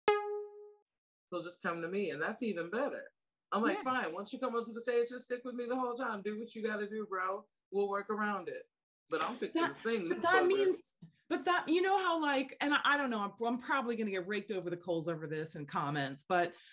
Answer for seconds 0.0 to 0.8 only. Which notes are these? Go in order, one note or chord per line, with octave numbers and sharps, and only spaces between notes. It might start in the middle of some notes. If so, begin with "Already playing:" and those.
G#4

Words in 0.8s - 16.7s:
he'll just come to me. And that's even better. I'm like, yeah. fine, once you come onto the stage, just stick with me the whole time. Do what you got to do, bro. We'll work around it. But I'm fixing that, to sing. But that means, but that, you know how, like, and I, I don't know, I'm, I'm probably going to get raked over the coals over this in comments, but